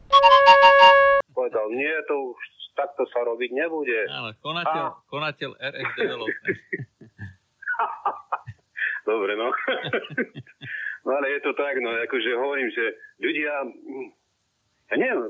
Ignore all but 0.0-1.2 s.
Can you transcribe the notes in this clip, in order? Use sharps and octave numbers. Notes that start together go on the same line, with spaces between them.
C#5 C#6
A#5
C6
A#5
A#5
A#5